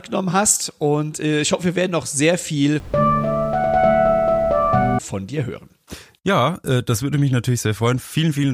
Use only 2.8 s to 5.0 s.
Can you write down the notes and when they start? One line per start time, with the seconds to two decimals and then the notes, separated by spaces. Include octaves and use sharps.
2.94 D3 A3 D5
3.24 E5
3.53 F#5
3.64 E5
3.74 F#5
3.83 D3 F#3 A3 E5
4.05 E5
4.28 E5
4.51 D5
4.73 B2 G3 F#5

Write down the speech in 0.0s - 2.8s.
genommen hast und äh, ich hoffe, wir werden noch sehr viel